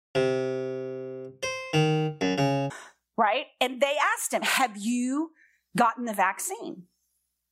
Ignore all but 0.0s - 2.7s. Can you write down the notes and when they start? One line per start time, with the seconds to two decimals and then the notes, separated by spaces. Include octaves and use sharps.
0.15 C3
1.43 C5
1.73 D#3
2.21 F#2
2.38 C#3